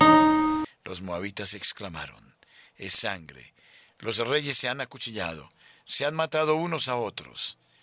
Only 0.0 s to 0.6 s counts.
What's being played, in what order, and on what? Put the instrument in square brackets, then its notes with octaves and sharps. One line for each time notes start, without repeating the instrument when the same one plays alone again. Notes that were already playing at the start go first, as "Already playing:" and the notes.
[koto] D#4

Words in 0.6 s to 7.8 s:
los moabitas exclamaron, es sangre. Los reyes se han acuchillado, se han matado unos a otros.